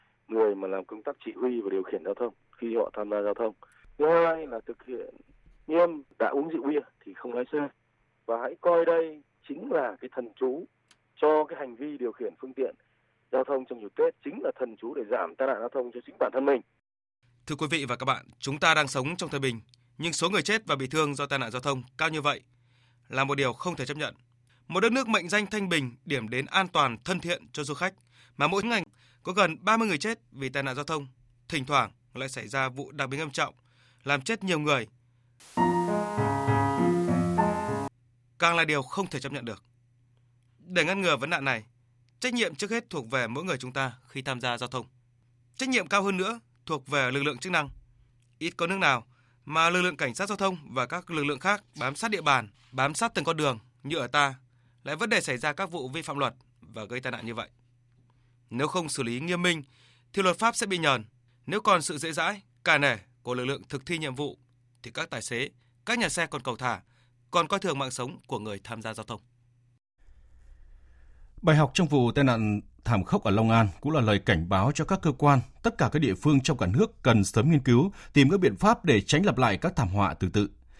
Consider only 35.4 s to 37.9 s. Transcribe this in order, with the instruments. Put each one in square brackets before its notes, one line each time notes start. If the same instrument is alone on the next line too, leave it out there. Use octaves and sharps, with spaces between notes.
[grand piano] F3 A#5
G#3
C#3
C#3
F3
F2
G#3 A5
C#3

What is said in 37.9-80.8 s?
càng là điều không thể chấp nhận được. Để ngăn ngừa vấn nạn này, trách nhiệm trước hết thuộc về mỗi người chúng ta khi tham gia giao thông. Trách nhiệm cao hơn nữa thuộc về lực lượng chức năng. Ít có nước nào mà lực lượng cảnh sát giao thông và các lực lượng khác bám sát địa bàn, bám sát từng con đường như ở ta lại vẫn để xảy ra các vụ vi phạm luật và gây tai nạn như vậy. Nếu không xử lý nghiêm minh thì luật pháp sẽ bị nhờn. Nếu còn sự dễ dãi, cả nể của lực lượng thực thi nhiệm vụ thì các tài xế, các nhà xe còn cầu thả, còn coi thường mạng sống của người tham gia giao thông. Bài học trong vụ tai nạn thảm khốc ở Long An cũng là lời cảnh báo cho các cơ quan, tất cả các địa phương trong cả nước cần sớm nghiên cứu, tìm các biện pháp để tránh lặp lại các thảm họa tương tự.